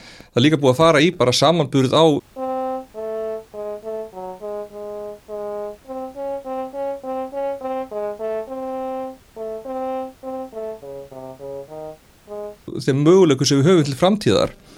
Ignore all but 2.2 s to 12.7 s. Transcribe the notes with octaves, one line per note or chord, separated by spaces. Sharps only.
C4
A3
G#3
A3
F#3
G#3
G#3
G#3
C4
C#4
C4
C#4
C4
C#4
C4
G#3
A3
C4
A3
C4
C4
A3
C#3
C3
C#3
D#3
G#3